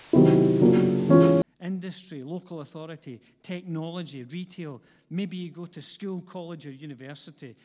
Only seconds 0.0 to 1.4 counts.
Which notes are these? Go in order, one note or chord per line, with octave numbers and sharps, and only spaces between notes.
C3 D#3 F#3 B3 E4
C#3 F#3 A#3 D4 F4
E3 G#3 C#4 F4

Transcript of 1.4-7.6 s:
industry, local authority, technology, retail. Maybe you go to school, college, or university.